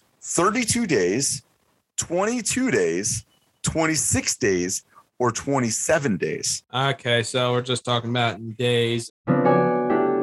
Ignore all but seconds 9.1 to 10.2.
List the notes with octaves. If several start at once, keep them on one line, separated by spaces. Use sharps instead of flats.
C#3 F3 B3 C4 D4
F#4 C#5 D5 F#5 G#5
A3 D4 E4 G4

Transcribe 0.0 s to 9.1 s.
32 days, 22 days, 26 days, or 27 days? Okay, so we're just talking about days.